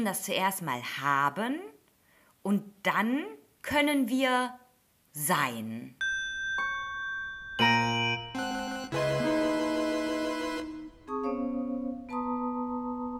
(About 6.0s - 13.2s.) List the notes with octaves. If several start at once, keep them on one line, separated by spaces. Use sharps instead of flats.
G6
C#6
A#2 A#5 D7 D#7 F#7
G#3 C4 F#5 A5 F#6
C#2 E4 G#4 B4 D#5 G#5 C6
A#3 D#4
C4 G#4 A5 C#6 D#6
B3 C#4 C5 C#5 F5
B3 B4 A5 A#5 C6 D#6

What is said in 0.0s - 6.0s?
das zuerst mal haben, und dann können wir sein.